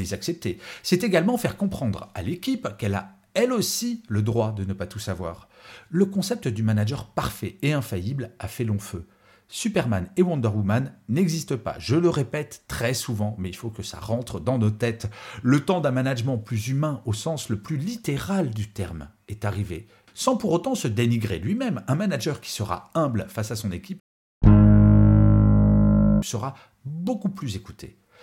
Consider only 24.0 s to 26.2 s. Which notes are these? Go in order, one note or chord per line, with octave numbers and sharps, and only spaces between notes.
G#1 G#2